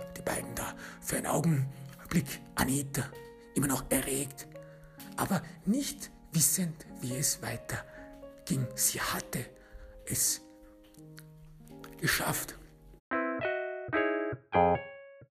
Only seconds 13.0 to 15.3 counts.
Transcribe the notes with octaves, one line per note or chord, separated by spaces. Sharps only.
C4 E4 B4
F#4 D#5 E5
D#4 E4 G#4 C#5
F2 G#4 G5 G#5
C#5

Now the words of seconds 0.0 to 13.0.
die beiden da. Für einen Augenblick Anita, immer noch erregt, aber nicht wissend, wie es weiterging. Sie hatte es geschafft,